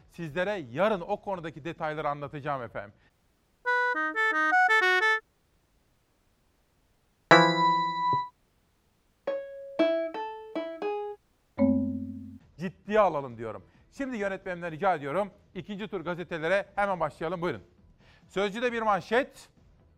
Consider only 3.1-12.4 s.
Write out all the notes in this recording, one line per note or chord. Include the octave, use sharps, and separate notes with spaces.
B4
D#4
A4
D#4
F#5
A4
F#4
A4
E3 F3 E4 B5
C#5
E4
A4
E4
G#4
F#2 G#3 A3 B3 C4 C#5